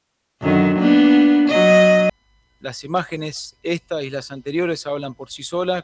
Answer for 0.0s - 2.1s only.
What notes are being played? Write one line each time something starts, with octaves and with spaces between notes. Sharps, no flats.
F#2 D3 D#3
A#3 B3 D4
F#3 D#5